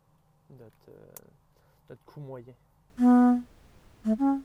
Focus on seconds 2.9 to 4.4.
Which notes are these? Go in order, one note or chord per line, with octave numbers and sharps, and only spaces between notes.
B3
A3
C#4